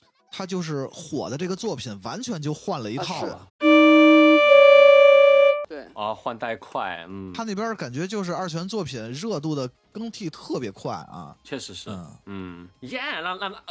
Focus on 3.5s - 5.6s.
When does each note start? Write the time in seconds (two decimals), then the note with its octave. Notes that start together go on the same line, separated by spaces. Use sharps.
3.63 D#4 D5
4.49 C#5